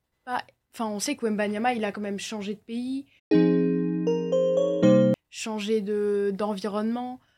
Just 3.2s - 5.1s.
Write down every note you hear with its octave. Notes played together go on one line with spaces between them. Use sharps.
F3 C4 D#4 G#4
A#4
C5
C#5
C3 G3 A#3 D#4 C5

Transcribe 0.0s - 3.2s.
pas. Enfin, on sait que Wembanyama, il a quand même changé de pays,